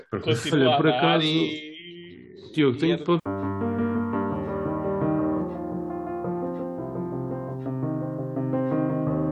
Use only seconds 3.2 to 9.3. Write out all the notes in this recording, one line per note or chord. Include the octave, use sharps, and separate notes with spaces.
G2
G2
A#3
A#3
A#3
G2
D#2
G3
D#3
G3
D#3
D#2
F3
F4
F3
F4
F4
F3
C4
C4
C2
F3
C3
C4
C3
C3
D#3
C4
C3
C3
C4
D#3
D#3
D#2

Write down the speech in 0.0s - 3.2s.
pronto. Continua Olha, por acaso, e- Tiago, tenho é para caralho.